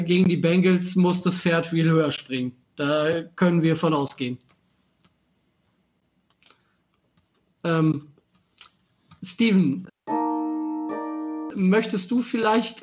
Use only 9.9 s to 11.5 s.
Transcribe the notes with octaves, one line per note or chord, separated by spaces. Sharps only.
A#3 D#4 A4 D#5
D#4 A#4 D5